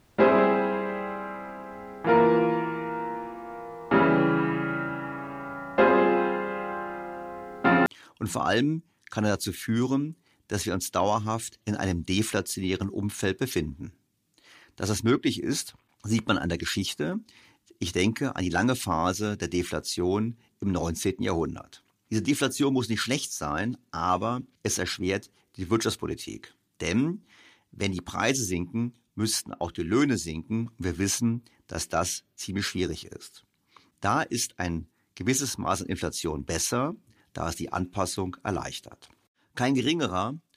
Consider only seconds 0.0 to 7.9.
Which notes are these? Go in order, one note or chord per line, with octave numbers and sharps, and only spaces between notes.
G3 C4 E4 G#4 C5
E3 A#3 F4 A#4
C#3 E3 G3
G3 C4 F4 G#4 C5
C#3 F3 C4 F4